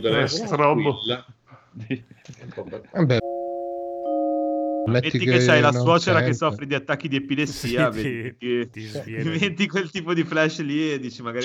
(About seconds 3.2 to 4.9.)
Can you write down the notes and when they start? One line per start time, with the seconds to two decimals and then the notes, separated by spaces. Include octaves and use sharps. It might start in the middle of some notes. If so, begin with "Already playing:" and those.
Already playing: F4 C#5 F5
4.02 D#4 C#5 F5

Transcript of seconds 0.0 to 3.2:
telefono? Vabbè.